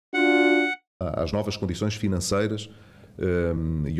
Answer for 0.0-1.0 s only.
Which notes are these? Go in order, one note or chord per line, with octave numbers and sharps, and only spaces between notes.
D4 F4 F#4 F#5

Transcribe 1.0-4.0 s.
às novas condições financeiras e